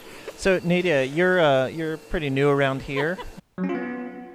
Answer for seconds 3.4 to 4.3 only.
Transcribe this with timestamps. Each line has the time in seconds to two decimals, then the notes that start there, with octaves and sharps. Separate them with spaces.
3.58 F#3
3.64 C#4
3.69 F4
3.75 B3